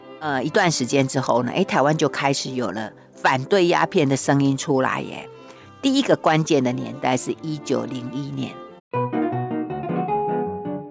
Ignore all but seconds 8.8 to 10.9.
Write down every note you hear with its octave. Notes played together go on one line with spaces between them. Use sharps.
B2 B4
A#3 D#4 F#4
F4
B2 F#4
A#3 D#4
D2 F#4
F4
D3 F3 G#3 B3
F#4
D2 G#4
D3 F3 G#3 B3
F#2
D3 F#3 D4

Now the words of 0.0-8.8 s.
呃一段时间之后呢，诶，台湾就开始有了反对鸦片的声音出来耶。第一个关键的年代是一九零一年，